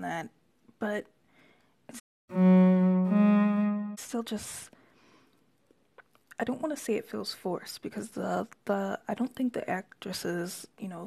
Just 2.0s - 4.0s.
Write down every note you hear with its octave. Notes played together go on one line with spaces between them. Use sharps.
F#3
G#3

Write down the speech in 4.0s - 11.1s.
still just. I don't want to say it feels forced because the the I don't think the actresses, you know,